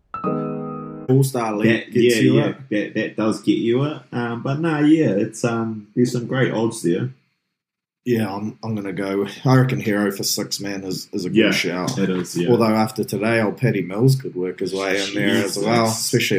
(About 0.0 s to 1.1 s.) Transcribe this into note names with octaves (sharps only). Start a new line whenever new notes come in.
E6
D#3 G#3 B3 D#6